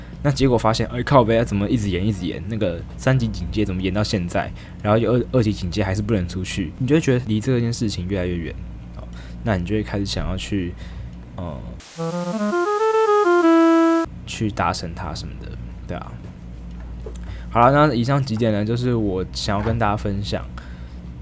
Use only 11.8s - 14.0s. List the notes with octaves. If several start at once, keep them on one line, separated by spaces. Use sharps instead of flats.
E3
F3
F3
A3
G#3
F4
G#4
A4
A4
G#4
F4
E4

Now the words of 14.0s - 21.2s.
去达成它什么的，对啊。好了，那以上几点呢，就是我想要跟大家分享。